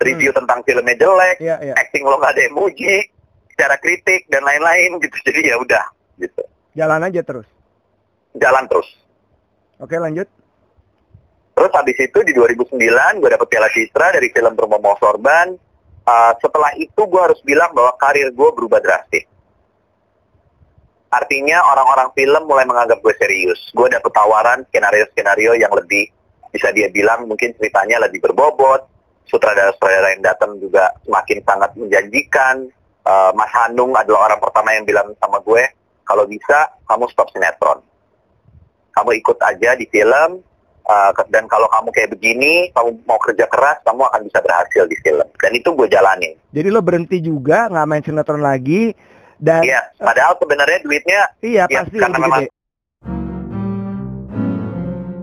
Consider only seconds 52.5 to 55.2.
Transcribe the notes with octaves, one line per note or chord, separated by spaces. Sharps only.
C#2 E3 F#3 A#3
A2 G3
C2
F#2 A2 G#3 A3 B3 C#4
C2 F3 F#3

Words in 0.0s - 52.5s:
Review tentang filmnya jelek, Iya iya. acting lo nggak ada yang muji, secara kritik dan lain-lain gitu. Jadi ya udah gitu. Jalan aja terus. Jalan terus. Oke lanjut. Terus habis itu di 2009 gue dapet Piala Citra dari film Bermomo Sorban. Uh, setelah itu gue harus bilang bahwa karir gue berubah drastis. Artinya orang-orang film mulai menganggap gue serius. Gue dapet tawaran skenario-skenario yang lebih bisa dia bilang mungkin ceritanya lebih berbobot. Sutradara-sutradara yang datang juga semakin sangat menjanjikan. Uh, Mas Hanung adalah orang pertama yang bilang sama gue, kalau bisa kamu stop sinetron. Kamu ikut aja di film, Uh, dan kalau kamu kayak begini, kamu mau kerja keras, kamu akan bisa berhasil di film. Dan itu gue jalanin. Jadi lo berhenti juga nggak main sinetron lagi dan Iya, padahal sebenarnya duitnya iya ya pasti karena memang gede.